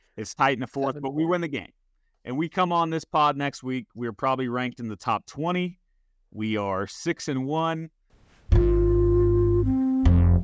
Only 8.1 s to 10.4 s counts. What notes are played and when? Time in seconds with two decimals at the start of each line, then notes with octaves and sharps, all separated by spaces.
8.52 G#1 G#2 F4
9.65 C4
10.05 F1 F2